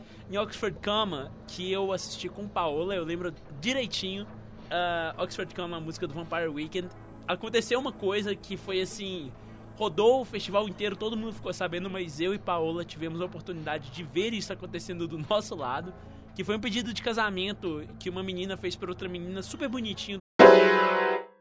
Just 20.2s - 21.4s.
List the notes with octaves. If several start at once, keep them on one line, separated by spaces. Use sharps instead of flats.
F#3 G3 E4 G#4 B4 C5